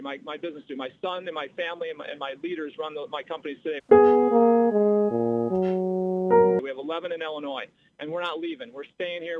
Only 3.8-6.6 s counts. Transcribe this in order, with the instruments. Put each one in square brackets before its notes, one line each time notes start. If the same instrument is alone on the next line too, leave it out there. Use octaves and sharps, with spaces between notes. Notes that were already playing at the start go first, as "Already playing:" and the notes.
[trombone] B3 [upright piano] G#4
[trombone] A#3
G#3
A#2
F#3
[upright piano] A#4